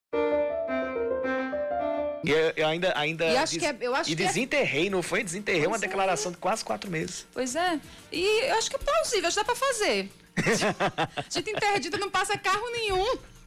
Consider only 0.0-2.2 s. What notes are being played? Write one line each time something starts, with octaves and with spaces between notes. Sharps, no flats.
D4 A#4
D5
E5
C4 E5
C5
A#4
C5
C4 C5
D5
F5
D4 E5
D5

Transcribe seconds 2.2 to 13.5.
E eu ainda, ainda e acho des... que é, eu acho e que é desenterrei, é... não foi? Desenterrei pois uma é. declaração de quase quatro meses. Pois é. E eu acho que é plausível, acho que dá pra fazer. a gente interdita, não passa carro nenhum.